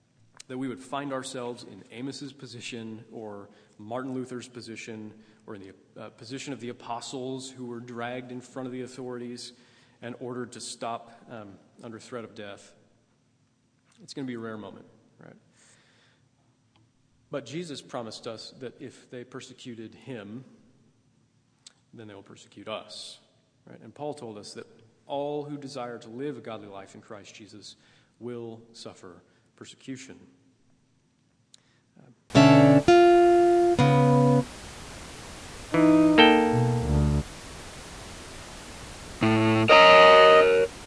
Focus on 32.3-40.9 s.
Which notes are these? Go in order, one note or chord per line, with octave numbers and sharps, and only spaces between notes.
B2 D3 C#4 D5 E5 A5
F4
C#3 B3
E3 D#4
A#3 A4 G5
B2
D2
A2
A#4 C#5 D#5 A#5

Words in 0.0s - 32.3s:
that we would find ourselves in Amos's position or Martin Luther's position or in the uh, position of the apostles who were dragged in front of the authorities and ordered to stop um, under threat of death. It's going to be a rare moment, right? But Jesus promised us that if they persecuted him, then they will persecute us, right? And Paul told us that all who desire to live a godly life in Christ Jesus will suffer persecution. Uh,